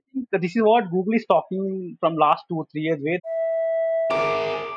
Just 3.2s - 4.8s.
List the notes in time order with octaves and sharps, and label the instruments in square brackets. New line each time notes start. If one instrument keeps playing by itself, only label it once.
[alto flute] E5
[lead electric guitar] G#4 A#4 [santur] D6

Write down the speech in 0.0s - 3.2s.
think that this is what Google is talking from last two or three years, where